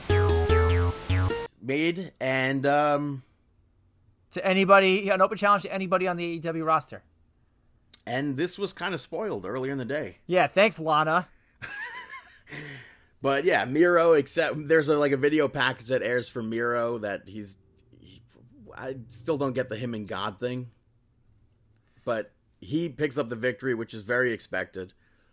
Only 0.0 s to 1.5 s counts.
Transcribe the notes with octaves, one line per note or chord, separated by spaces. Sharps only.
F#2 G#4
E2 G#4
E2 A4
F2
F#2
A#4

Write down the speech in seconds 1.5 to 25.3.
Elite made, and um to anybody, an open challenge to anybody on the AEW roster. and this was kind of spoiled earlier in the day. Yeah, thanks, Lana. But yeah, Miro. Except there's a, like a video package that airs for Miro that he's. I still don't get the him and God thing. But he picks up the victory, which is very expected.